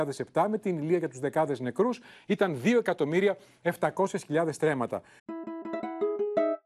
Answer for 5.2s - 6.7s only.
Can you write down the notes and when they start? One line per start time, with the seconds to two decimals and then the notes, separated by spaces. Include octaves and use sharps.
5.29 E4
5.47 E4
5.65 E4
5.73 E5
5.83 E4 F#5
6.01 G#4
6.19 G#4
6.37 D#4 E5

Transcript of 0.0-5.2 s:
2007 με την Ηλία για τους δεκάδες νεκρούς. Ήταν 2.700.000 στρέμματα.